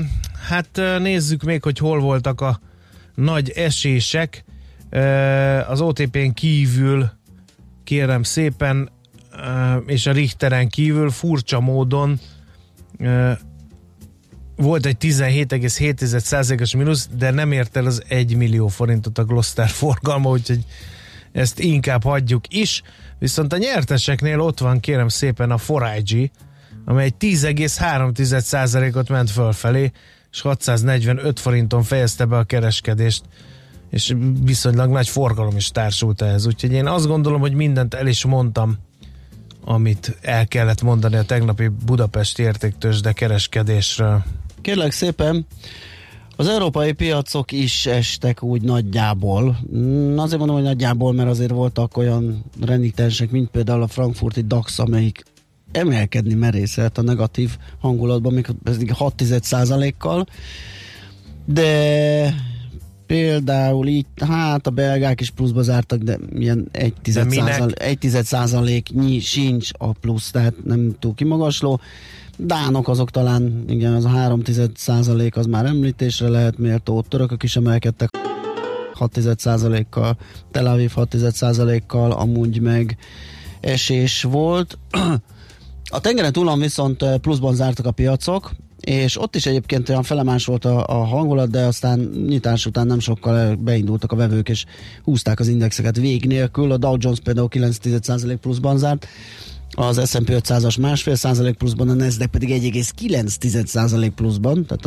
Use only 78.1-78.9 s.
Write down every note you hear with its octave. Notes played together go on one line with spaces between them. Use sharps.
G4
G#4
A4
A#4
B4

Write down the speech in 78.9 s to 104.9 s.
6 százalékkal, Tel Aviv 6 százalékkal, amúgy meg esés volt. A tengeren túlon viszont pluszban zártak a piacok, és ott is egyébként olyan felemás volt a, a hangulat, de aztán nyitás után nem sokkal beindultak a vevők, és húzták az indexeket vég nélkül. A Dow Jones például 9,1% pluszban zárt, az S&P 500-as másfél százalék pluszban, a Nasdaq pedig 1,9% pluszban, tehát